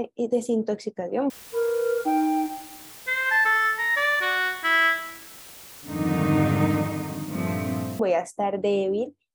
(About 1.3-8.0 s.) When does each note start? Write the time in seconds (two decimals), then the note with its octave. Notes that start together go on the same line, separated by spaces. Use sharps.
1.53 A#4 B4
2.05 D#4 G5
3.07 C5
3.31 A5
3.45 A4
3.78 A#5
3.97 D5
4.21 F#4
4.64 E4
5.85 F2 G#2 D3 D#3 G3 D#4
7.28 G2 A#2 F3 A3 C4